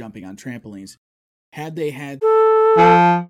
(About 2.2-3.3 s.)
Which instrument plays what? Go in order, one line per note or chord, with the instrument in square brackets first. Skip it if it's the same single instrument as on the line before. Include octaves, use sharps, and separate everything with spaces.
[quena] A4
[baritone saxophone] F3